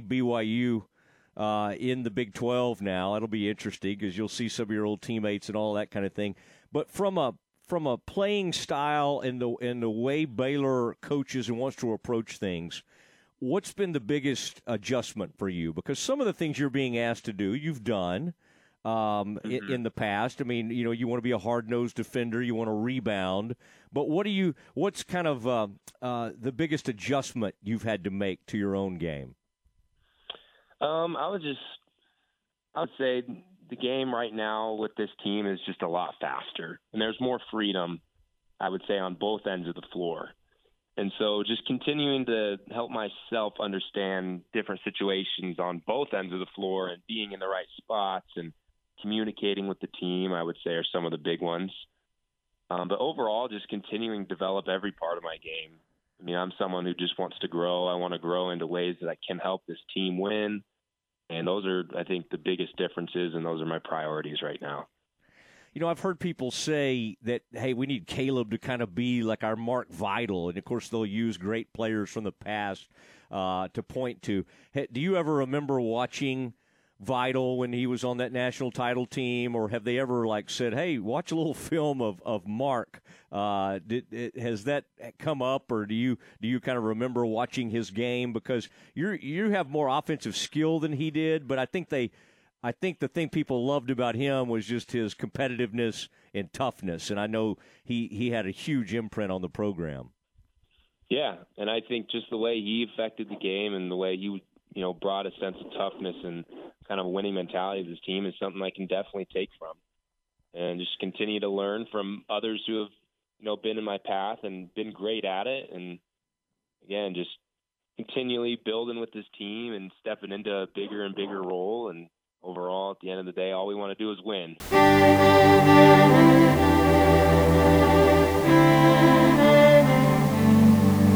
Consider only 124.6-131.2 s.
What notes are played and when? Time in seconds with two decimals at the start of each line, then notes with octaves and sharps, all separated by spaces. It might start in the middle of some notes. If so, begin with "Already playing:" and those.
124.72 G2 D3 D4 G4
125.19 D4 G4
125.66 D4 G4
126.12 C4 E4
126.59 E2 E3 D4 G4
127.52 D4 G4
128.44 D2 D3 C4 E4
129.38 A3 D4
129.84 G3 C4
130.30 G2 D3 A3
130.77 A3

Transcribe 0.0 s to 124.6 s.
BYU uh, in the Big 12 now. That'll be interesting because you'll see some of your old teammates and all that kind of thing. But from a from a playing style and the and the way Baylor coaches and wants to approach things, what's been the biggest adjustment for you? Because some of the things you're being asked to do, you've done um, mm-hmm. in, in, the past. I mean, you know, you want to be a hard nosed defender, you want to rebound, but what do you? What's kind of uh, uh, the biggest adjustment you've had to make to your own game? Um, I would just, I would say the game right now with this team is just a lot faster, and there's more freedom. I would say on both ends of the floor. And so just continuing to help myself understand different situations on both ends of the floor and being in the right spots and communicating with the team, I would say, are some of the big ones. Um, but overall, just continuing to develop every part of my game. I mean, I'm someone who just wants to grow. I want to grow into ways that I can help this team win. And those are, I think, the biggest differences, and those are my priorities right now. You know, I've heard people say that, hey, we need Caleb to kind of be like our Mark Vital. And of course, they'll use great players from the past uh, to point to. Do you ever remember watching Vital when he was on that national title team, or have they ever like said, "Hey, watch a little film of of Mark"? Uh, did has that come up, or do you do you kind of remember watching his game because you you have more offensive skill than he did, but I think they. I think the thing people loved about him was just his competitiveness and toughness, and I know he, he had a huge imprint on the program. Yeah, and I think just the way he affected the game and the way he you know, brought a sense of toughness and kind of winning mentality of this team is something I can definitely take from, and just continue to learn from others who have, you know, been in my path and been great at it, and again, just continually building with this team and stepping into a bigger and bigger role. And overall, at the end of the day, all we want to do is win.